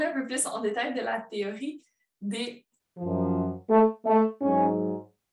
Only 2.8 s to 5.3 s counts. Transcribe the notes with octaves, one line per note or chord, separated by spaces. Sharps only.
F#2 F3
A3
A3
G#2 F#3 C#4